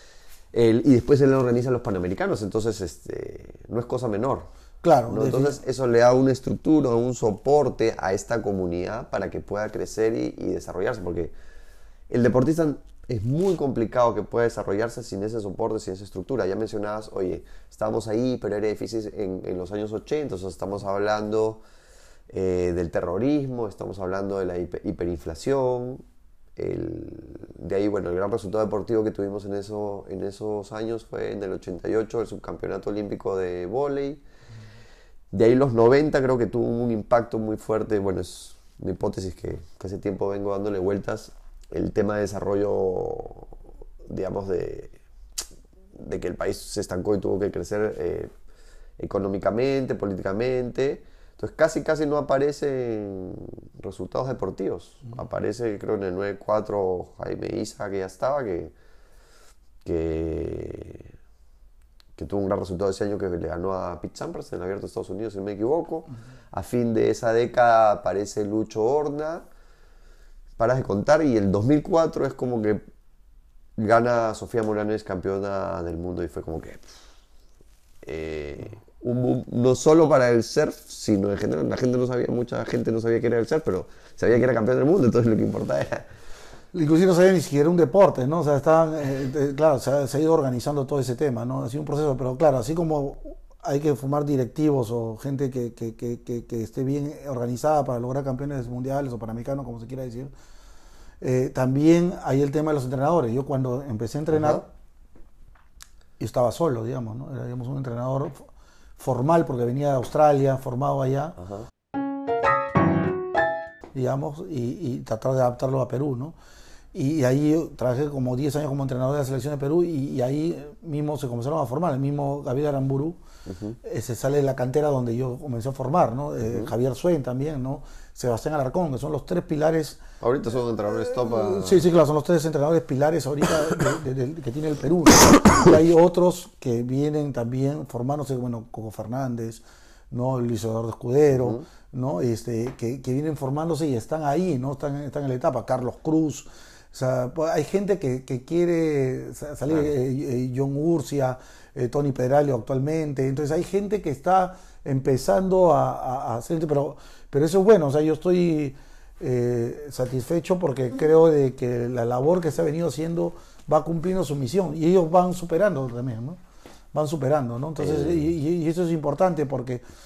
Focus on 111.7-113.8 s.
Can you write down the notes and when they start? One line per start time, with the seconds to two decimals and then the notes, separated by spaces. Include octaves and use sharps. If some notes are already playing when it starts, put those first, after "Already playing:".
111.94 C#4
112.27 A#4 F5
112.43 C#5 A5 D#6 E6 A#6 B6
112.75 G#1 F#2 E3 C#6
113.04 F#4
113.35 E5 G#5 A6